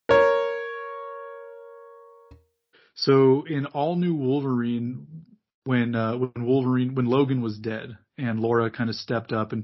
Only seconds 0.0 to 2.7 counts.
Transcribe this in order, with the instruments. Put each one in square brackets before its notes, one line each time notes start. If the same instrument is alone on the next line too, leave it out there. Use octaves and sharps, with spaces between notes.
[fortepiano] A#4 C#5